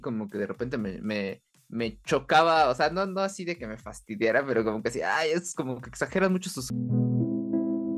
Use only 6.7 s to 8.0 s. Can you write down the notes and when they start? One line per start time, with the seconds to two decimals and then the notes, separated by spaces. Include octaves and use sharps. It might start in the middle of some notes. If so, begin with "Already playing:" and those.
Already playing: B2 G#3 B3
6.89 B2 G#3 B3
7.20 G#3 C4 E4
7.53 G#3 C4 E4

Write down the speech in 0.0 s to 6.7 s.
como que de repente me, me chocaba, o sea, no, no así de que me fastidiara, pero como que así, ay, es como que exageran mucho sus